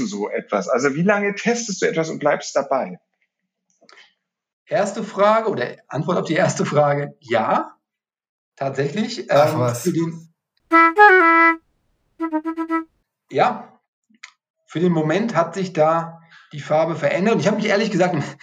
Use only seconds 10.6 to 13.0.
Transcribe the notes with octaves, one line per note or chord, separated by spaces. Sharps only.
E4
G#4
F#4
E4
E4
D#4
E4
E4
E4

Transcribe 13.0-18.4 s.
ja, für den Moment hat sich da die Farbe verändert. Und ich habe mich ehrlich gesagt